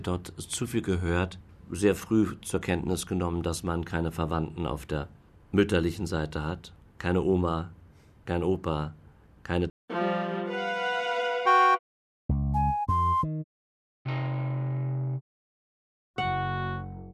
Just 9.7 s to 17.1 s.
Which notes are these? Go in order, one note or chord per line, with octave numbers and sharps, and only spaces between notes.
F3 G3
B4 F5 F#5
F#4 G5
C#2
G#5
F2 C6
D#3
C3 D#4
F#1 F#4 F#5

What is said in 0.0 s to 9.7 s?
dort zu viel gehört, sehr früh zur Kenntnis genommen, dass man keine Verwandten auf der mütterlichen Seite hat, keine Oma, kein Opa, keine